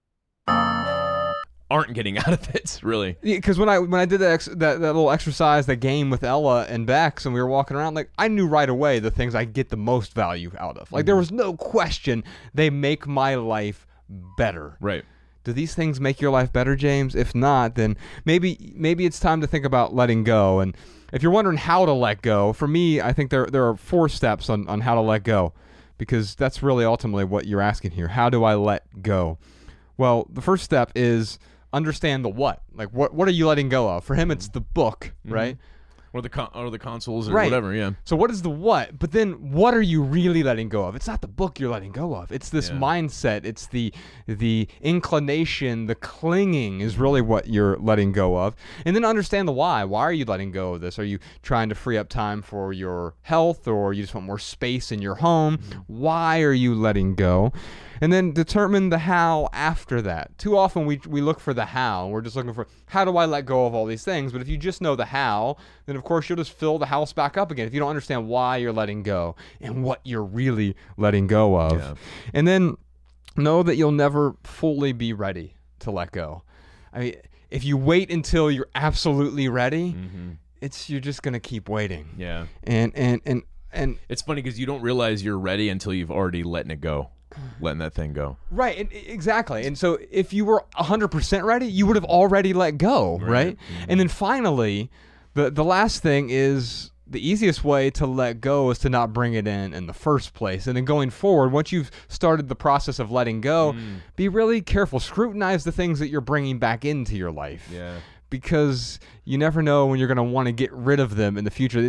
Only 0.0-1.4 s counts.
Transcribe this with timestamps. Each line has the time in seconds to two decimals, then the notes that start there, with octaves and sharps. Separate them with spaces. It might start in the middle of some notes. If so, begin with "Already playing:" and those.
0.48 F2 C#3 A#3 D#6 E6 A6
0.85 D5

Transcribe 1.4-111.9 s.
aren't getting out of it, really. because when I when I did that, ex, that that little exercise, that game with Ella and Bex, and we were walking around, like I knew right away the things I get the most value out of. Like Mm-hmm. there was no question they make my life better. Right. Do these things make your life better, James? If not, then maybe maybe it's time to think about letting go. And if you're wondering how to let go, for me, I think there there are four steps on, on how to let go. Because that's really ultimately what you're asking here. How do I let go? Well, the first step is understand the what. Like what what are you letting go of? For him it's the book, mm-hmm. right? Or the con- or the consoles or Right. whatever, yeah. So what is the what? But then what are you really letting go of? It's not the book you're letting go of. It's this Yeah. mindset. It's the the inclination, the clinging is really what you're letting go of. And then understand the why. Why are you letting go of this? Are you trying to free up time for your health or you just want more space in your home? Mm-hmm. Why are you letting go? And then determine the how after that. Too often we, we look for the how. We're just looking for how do I let go of all these things? But if you just know the how, then of course you'll just fill the house back up again. If you don't understand why you're letting go and what you're really letting go of. Yeah. And then know that you'll never fully be ready to let go. I mean, if you wait until you're absolutely ready, mm-hmm. it's you're just gonna keep waiting. Yeah. And and and and It's funny because you don't realize you're ready until you've already letting it go, letting that thing go. Right, and, exactly. And so if you were 100% ready, you would have already let go, right? Mm-hmm. And then finally, the the last thing is the easiest way to let go is to not bring it in in the first place. And then going forward, once you've started the process of letting go, mm. be really careful. Scrutinize the things that you're bringing back into your life. Yeah. Because you never know when you're going to want to get rid of them in the future.